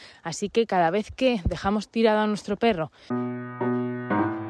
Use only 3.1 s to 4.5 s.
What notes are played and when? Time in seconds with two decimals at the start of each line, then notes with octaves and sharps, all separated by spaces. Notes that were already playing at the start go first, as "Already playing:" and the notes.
Already playing: B2
3.61 B2
4.10 G#2
4.18 A2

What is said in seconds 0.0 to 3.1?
Así que cada vez que dejamos tirado a nuestro perro